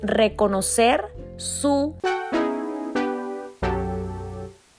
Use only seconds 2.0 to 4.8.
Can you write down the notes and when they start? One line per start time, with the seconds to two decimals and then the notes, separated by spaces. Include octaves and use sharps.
2.04 F#4 A4 F#5 G5
2.32 B3 C#4 D#4 E4 G#4
2.95 B3 D4 G4 B4
3.62 B1 F#2 F#3 G4 A4